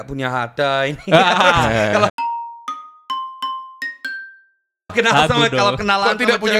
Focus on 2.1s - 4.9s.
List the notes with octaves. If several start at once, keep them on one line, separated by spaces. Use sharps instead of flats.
A#5
D#6
C6
C6
A#6
G6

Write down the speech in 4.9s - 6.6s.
kenal Lagu sama dong. kalau kenalan Kok tidak punya